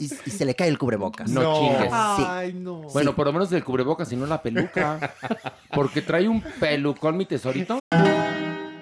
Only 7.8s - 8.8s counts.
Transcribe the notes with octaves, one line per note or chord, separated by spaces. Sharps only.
E3
G3
D#4